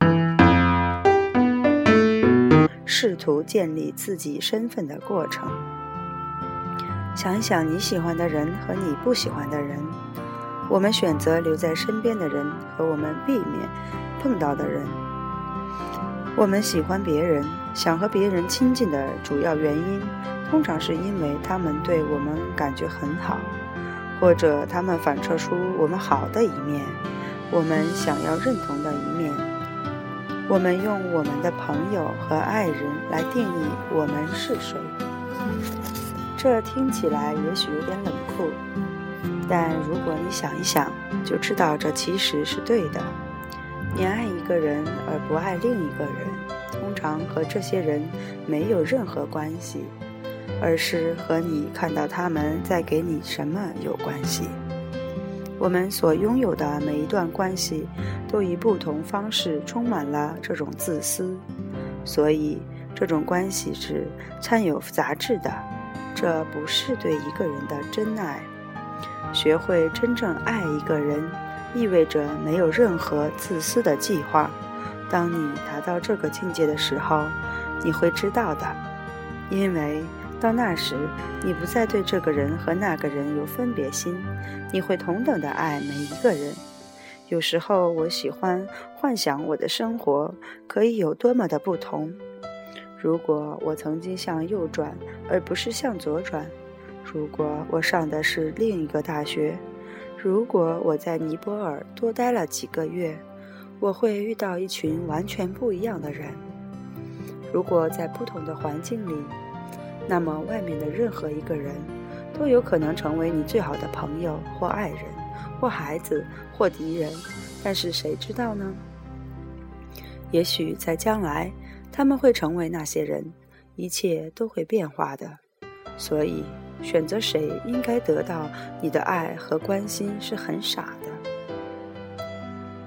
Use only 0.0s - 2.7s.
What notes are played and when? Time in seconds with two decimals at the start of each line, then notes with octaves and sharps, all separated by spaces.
0.01 E3
0.39 F2
1.05 G4
1.35 B3
1.64 D4
1.86 A3
2.23 B2
2.51 D#3